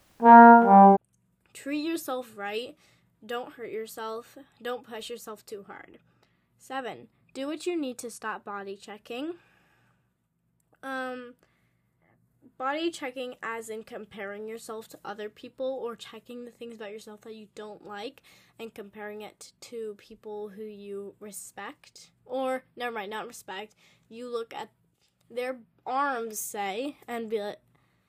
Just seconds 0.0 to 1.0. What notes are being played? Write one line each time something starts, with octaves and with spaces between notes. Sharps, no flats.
A#3
G3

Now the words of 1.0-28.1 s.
treat yourself right. Don't hurt yourself. Don't push yourself too hard. 7 do what you need to stop body checking. Um body checking as in comparing yourself to other people or checking the things about yourself that you don't like and comparing it to people who you respect. Or never mind not respect. You look at their arms say and be like